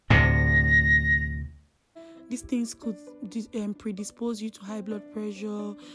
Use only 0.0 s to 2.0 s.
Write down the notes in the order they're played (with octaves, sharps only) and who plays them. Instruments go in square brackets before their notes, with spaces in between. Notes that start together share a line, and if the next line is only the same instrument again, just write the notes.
[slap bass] D2 A2 C3 [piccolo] A#6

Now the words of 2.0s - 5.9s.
these things could um, predispose you to high blood pressure,